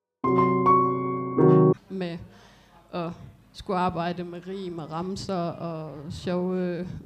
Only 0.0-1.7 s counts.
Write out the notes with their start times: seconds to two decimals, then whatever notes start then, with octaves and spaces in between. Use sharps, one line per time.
0.24 C3 F#3 C6
0.38 C6
0.66 C#6
1.37 C3 D#3 F#3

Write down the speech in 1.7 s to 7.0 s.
med at skulle arbejde med rim og ramser og sjove